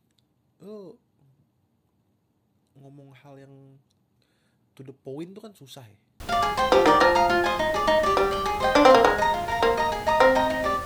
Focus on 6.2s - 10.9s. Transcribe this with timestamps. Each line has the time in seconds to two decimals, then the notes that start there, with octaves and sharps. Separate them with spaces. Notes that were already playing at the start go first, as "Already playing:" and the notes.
6.29 D5 F5
6.42 G#4
6.57 C5 G5
6.72 F3 G4
6.86 D#3 D5 G5
7.00 F3 A#4
7.15 F5 A#5 D#6
7.30 F4
7.44 C5 D#5 G#5
7.59 D#4
7.74 G#4 D5
7.87 D#4
8.03 G4 D5
8.17 G3 G4
8.31 D5 G5
8.46 G#4
8.60 C5 D#5 G5
8.75 D4 C5
8.85 C4
8.90 A#3 F5 C6
9.05 G#3 A#4
9.18 D#5 A#5
9.34 F4
9.48 A#4 F5 A#5
9.63 A#3 C5
9.77 D#5 A#5
9.92 G#4
10.07 D#5 A#5 D#6
10.20 C4 A#4
10.35 D#5 G5 A#5
10.50 D#4
10.64 G4 D5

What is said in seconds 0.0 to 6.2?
lu ngomong hal yang to the point tuh kan susah ya